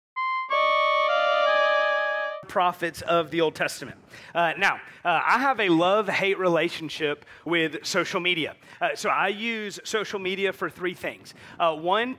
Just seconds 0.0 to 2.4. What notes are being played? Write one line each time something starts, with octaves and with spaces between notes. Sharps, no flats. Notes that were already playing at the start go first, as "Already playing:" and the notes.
C6
D5 D#5 C#6
F5
G#5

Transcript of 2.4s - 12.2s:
prophets of the Old Testament. now, I have a love hate relationship with social media. Uh, so I use social media for three things uh, one,